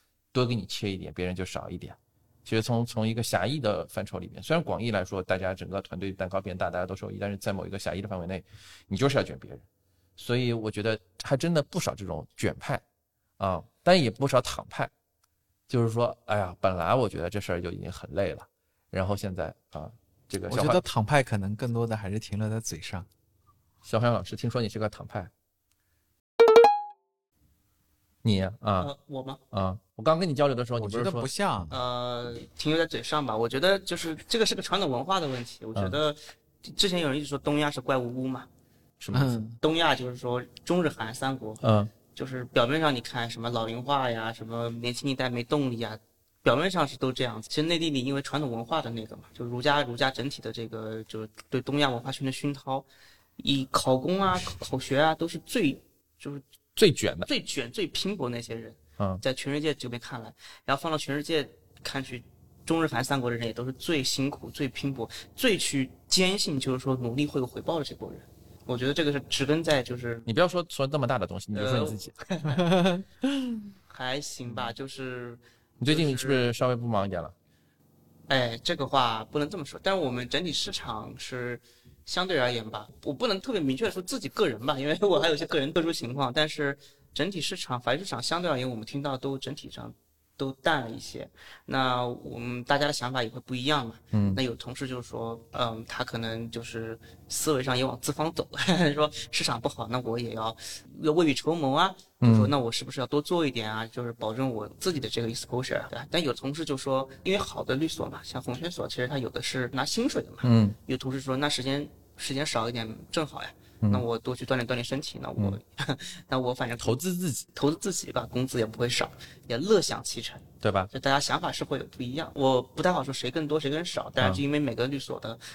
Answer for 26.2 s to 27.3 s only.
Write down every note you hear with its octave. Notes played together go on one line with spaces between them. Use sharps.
A#4
A4
A#4
G#5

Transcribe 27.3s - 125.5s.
你啊呃，我吗？啊，我刚跟你交流的时候，你觉得不是说不像，呃，停留在嘴上吧。我觉得就是这个是个传统文化的问题。我觉得之前有人一直说东亚是怪物屋嘛，什么？嗯，东亚就是说中日韩三国，嗯就是表面上你看什么老龄化呀，什么年轻一代没动力啊，表面上是都这样子。其实内地里因为传统文化的那个嘛，就儒家儒家整体的这个就是对东亚文化圈的熏陶，以考公啊、考学啊都是最就是最卷的，最卷、最拼搏那些人，嗯在全世界这边看来，然后放到全世界看去，中日韩三国的人也都是最辛苦、最拼搏、最去坚信，就是说努力会有回报的这波人。我觉得这个是植根在就是你不要说说那么大的东西，你就说你自己。还行吧，就是你最近是不是稍微不忙一点了？哎，这个话不能这么说，但是我们整体市场是相对而言吧，我不能特别明确的说自己个人吧，因为我还有一些个人特殊情况，但是整体市场法律市场相对而言，我们听到都整体上都淡了一些。那我们大家的想法也会不一样嘛。嗯那有同事就说，嗯，他可能就是思维上也往资方走，说市场不好，那我也要要未雨绸缪啊。就说嗯那我是不是要多做一点啊？就是保证我自己的这个 exposure，对吧？但有同事就说，因为好的律所嘛，像红圈所，其实它有的是拿薪水的嘛。嗯有同事说，那时间时间少一点正好呀，嗯那我多去锻炼锻炼身体，那我、那我反正投资自己，投资自己吧，工资也不会少，也乐享其成。对吧？就大家想法是会有不一样，我不太好说谁更多谁更少，当然是因为每个律所的